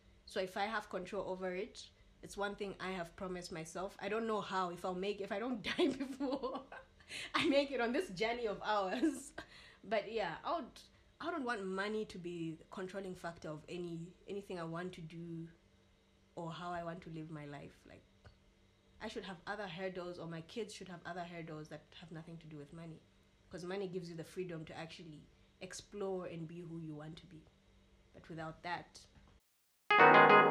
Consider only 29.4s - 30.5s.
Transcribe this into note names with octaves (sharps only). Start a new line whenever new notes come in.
G#4
F#2 D#3 F#3 B3 D#4 F#4
G#3 G#4
G#3 G#4